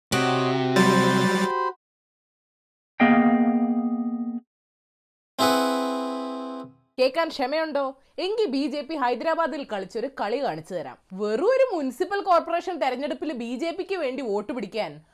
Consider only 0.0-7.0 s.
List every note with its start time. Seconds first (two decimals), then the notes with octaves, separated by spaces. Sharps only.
0.12 C3 F#4 G4 C#5 D#5
0.76 F#3 G3 C5 B5 C6 A6
3.00 A#3 B3 G#4 D#5 F5 G5
5.39 C4 E4 G#4 B4 F#5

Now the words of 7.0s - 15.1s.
കേൾക്കാൻ ക്ഷമയുണ്ടോ? എങ്കിൽ B J P ഹൈദരാബാദിൽ കളിച്ചൊരു കളി കാണിച്ചു തരാം. വെറും ഒരു മുനിസിപ്പൽ കോർപ്പറേഷൻ തെരഞ്ഞെടുപ്പിൽ ബി ജെ പിക്ക് വേണ്ടി വോട്ട് പിടിക്കാൻ